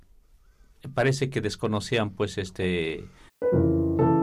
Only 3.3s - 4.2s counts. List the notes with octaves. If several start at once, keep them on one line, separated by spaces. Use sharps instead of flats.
B4
F2 C#3 E3 A#4
C#3 E3 A4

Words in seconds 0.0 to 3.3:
parece que desconocían pues este